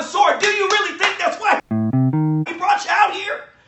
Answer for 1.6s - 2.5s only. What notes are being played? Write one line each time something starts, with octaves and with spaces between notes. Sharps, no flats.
A2
C3
D#3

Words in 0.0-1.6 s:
sword? Do you really think that's why